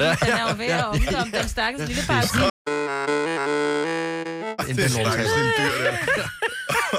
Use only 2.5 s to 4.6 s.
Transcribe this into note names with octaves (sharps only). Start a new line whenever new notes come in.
D3
C#3
D3
E3
C#3
D3
E3
E3
A3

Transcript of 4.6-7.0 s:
En Det er lille dyr.